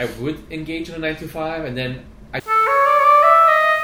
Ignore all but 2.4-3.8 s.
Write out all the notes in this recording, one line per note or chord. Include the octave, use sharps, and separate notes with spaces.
A4
C#5
D5
C#5
D5
E5
D#5